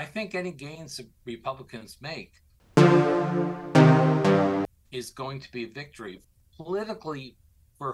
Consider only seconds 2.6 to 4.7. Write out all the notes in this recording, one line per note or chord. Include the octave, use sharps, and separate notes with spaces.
D3 F3
C3 D#3
G2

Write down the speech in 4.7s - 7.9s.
is going to be a victory. Politically, for